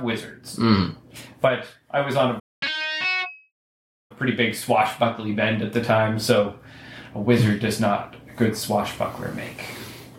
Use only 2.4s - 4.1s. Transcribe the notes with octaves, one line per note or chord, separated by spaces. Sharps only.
C#4
D#4
F#4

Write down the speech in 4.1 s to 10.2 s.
pretty big swashbuckly bend at the time, so a wizard does not a good swashbuckler make.